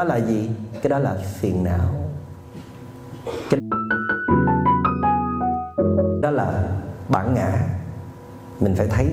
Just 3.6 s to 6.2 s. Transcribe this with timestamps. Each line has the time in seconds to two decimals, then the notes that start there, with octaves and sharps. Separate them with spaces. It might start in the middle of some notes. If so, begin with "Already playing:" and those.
Already playing: A2
3.72 E6
3.90 F#6
4.09 F#6
4.28 E2 C#3 F#3 B3 B5
4.47 A5
4.66 B5
4.85 D#6
5.03 G#5
5.41 F#5
5.78 F#2 E3 G#3 C#5
5.97 C#5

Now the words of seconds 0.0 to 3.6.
là gì? Cái đó là phiền não cái